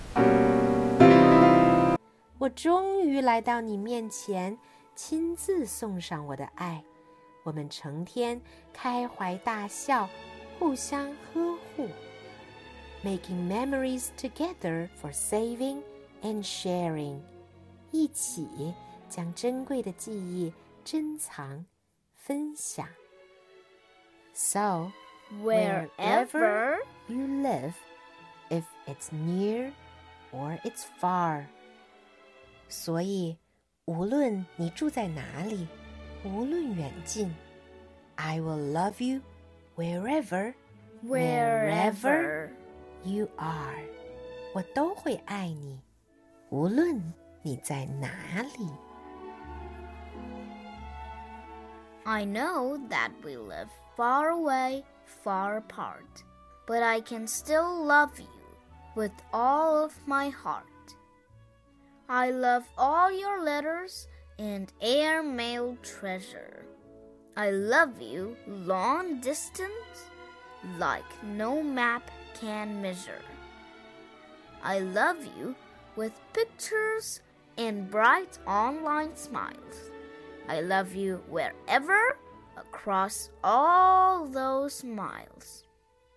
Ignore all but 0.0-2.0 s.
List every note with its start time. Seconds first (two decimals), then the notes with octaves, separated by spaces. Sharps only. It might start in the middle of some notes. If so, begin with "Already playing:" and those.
0.16 B2 G3 A#3 C#4 F#4
1.00 C3 E3 G3 C4 F4
1.10 E4
1.21 D#4
1.31 E4
1.42 F4